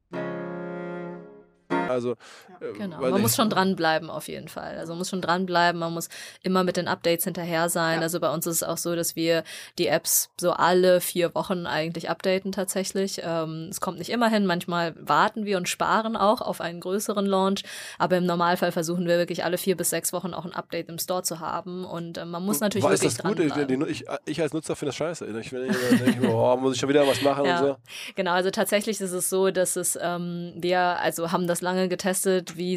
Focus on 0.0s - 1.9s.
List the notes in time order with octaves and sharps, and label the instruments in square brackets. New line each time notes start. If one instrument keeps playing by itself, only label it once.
[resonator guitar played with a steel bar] C#3 G#3 C#4 [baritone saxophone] F3
[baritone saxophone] F3 [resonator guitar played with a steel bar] G#3 C#4 F4 A#4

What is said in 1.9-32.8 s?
Also, äh, Genau, man muss schon dranbleiben auf jeden Fall. Also man muss schon dranbleiben, man muss immer mit den Updates hinterher sein. Also bei uns ist es auch so, dass wir die Apps so alle vier Wochen eigentlich updaten tatsächlich. Ähm, es kommt nicht immer hin, manchmal warten wir und sparen auch auf einen größeren Launch, aber im Normalfall versuchen wir wirklich alle vier bis sechs Wochen auch ein Update im Store zu haben und äh, man muss natürlich ist wirklich das gut? Ich, ich, ich als Nutzer finde das scheiße. Ich, wenn ich, denke ich, oh, muss ich schon wieder was machen Ja, und so. genau. Also tatsächlich ist es so, dass es ähm, wir also haben das lange getestet, wie